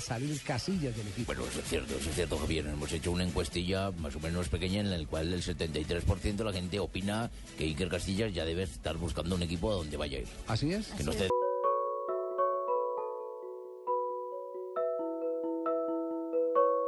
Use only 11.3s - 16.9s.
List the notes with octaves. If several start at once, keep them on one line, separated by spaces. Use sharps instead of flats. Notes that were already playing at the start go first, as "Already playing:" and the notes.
Already playing: F#4 B4 B5
C#5
A4 C#5 C#6
A4
F#4 E5 E6
F#4
C#5 C#6
C#5
B4 B5
A4
A4 C#5 A5
A4
F#4
F#4
F#4 B4 B5
F#4
C#5
F#4
B4 E5 E6
E4
B4
E4
B4 E5 E6
E4
E4
B4
B4 C#5 C#6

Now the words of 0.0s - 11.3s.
salir Casillas del equipo. Bueno, eso es cierto, eso es cierto, Javier. Hemos hecho una encuestilla más o menos pequeña en la cual el 73% de la gente opina que Iker Castillas ya debe estar buscando un equipo a donde vaya a ir. ¿Así es? Que no se